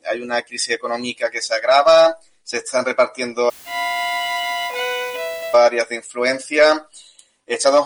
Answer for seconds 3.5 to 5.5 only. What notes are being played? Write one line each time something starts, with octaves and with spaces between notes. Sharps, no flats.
F5 B5
B4 F#5
E5